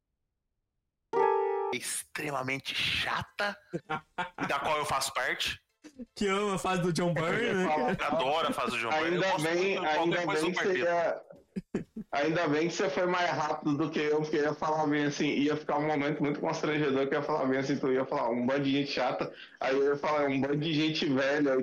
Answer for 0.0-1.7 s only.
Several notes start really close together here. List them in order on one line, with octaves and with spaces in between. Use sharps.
A#4 G4 A4 G#5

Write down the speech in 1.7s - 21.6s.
extremamente chata, e da qual eu faço parte. Que ama a fase do John Byrne, né? Adoro a fase do John Byrne. Ainda bem, ainda bem que você Quarteto. ia... Ainda bem que você foi mais rápido do que eu, porque eu ia falar bem assim, ia ficar um momento muito constrangedor que eu ia falar bem assim, tu ia falar um bando de gente chata, aí eu ia falar um bando de gente velha, aí